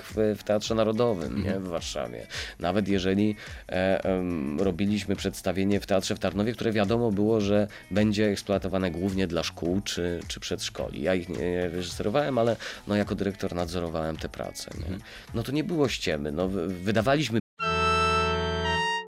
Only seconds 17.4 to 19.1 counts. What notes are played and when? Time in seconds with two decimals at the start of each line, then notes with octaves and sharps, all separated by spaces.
17.62 E2 F#3 A4 E5 E6 G6
18.65 A#5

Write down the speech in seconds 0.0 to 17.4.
w, w Teatrze Narodowym nie, w Warszawie. Nawet jeżeli e, e, robiliśmy przedstawienie w Teatrze w Tarnowie, które wiadomo było, że będzie eksploatowane głównie dla szkół czy, czy przedszkoli. Ja ich nie reżyserowałem, ale no, jako dyrektor nadzorowałem te prace. Nie? Mhm. No to nie było ściemy. No, wydawaliśmy